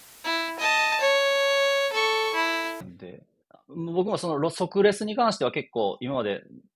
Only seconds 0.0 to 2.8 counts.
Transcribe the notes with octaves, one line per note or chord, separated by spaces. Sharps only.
E4
D#5 A5
C#5
A4 C#6
E4